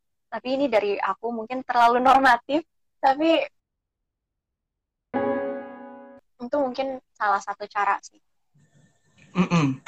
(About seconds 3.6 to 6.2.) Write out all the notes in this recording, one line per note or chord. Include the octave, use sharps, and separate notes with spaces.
B3 C#4 G#4